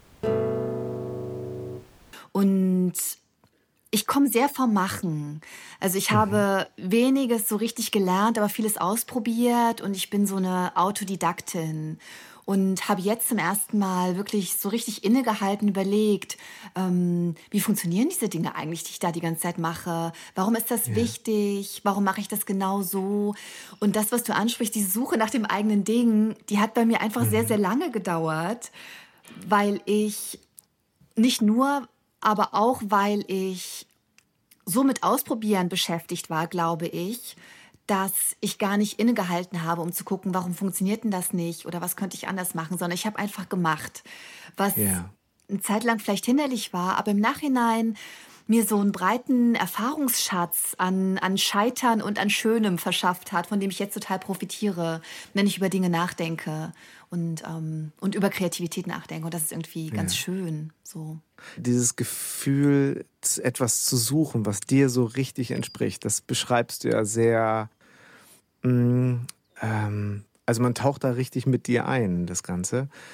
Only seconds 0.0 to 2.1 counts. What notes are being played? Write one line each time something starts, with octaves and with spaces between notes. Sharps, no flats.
G2 B2 A3